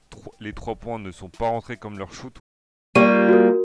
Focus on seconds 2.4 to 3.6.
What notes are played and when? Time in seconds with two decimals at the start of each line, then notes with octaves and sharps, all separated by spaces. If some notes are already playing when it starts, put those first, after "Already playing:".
2.95 G3 A#3 F4 G4 C#6 D#7
3.29 F#4 A#4